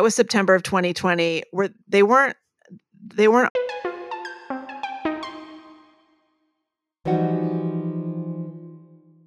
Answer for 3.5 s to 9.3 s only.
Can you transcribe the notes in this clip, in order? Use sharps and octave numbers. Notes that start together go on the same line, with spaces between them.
B4
G#5
F4
A5
G6
C4
G#5
G5
D#4
C6
E3 F3 G3 D#4 F#4 F#5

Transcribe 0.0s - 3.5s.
was September of 2020. Where they weren't they weren't